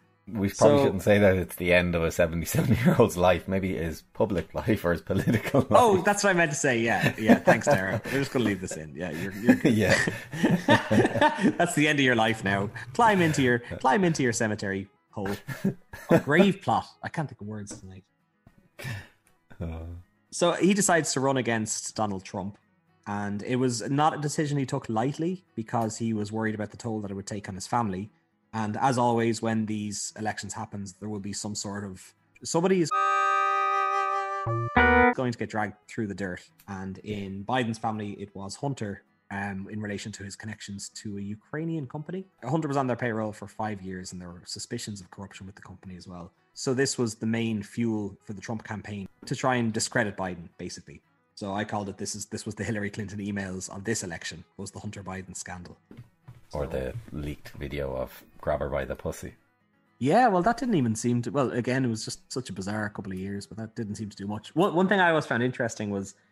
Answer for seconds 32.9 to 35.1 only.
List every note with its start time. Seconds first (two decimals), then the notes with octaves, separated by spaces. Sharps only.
32.92 G4 D5 D#6
34.46 A#2 D5
34.77 D#2 B3 A#4 B4 F#6